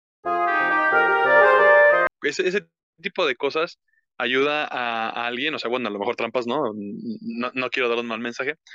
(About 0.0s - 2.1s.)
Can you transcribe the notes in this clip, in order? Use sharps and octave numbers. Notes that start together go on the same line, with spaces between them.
F2 F4 G#4
D#4 G4
C3 F3
D#4 G4
F2 G4 A#4
G4 A#4
C3 F3 A#4 D5
A#4
G#4 C5
G2 A#4 D5
F3 C5 D#5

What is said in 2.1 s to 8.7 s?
ese, ese tipo de cosas ayuda a, alguien, o sea, bueno, a lo mejor trampas, ¿no? No, no quiero dar un mal mensaje,